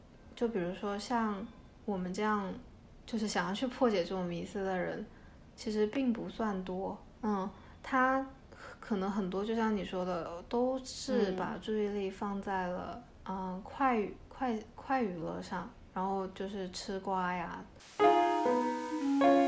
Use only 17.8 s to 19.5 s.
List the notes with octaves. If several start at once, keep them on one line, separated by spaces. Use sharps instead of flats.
D#4 F4 G#4
B3
C#4
F4 C#5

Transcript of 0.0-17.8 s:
就比如说像我们这样，就是想要去破解这种迷思的人，其实并不算多。嗯，他可能很多，就像你说的，都是把注意力放在了嗯快快快娱乐上，然后就是吃瓜呀，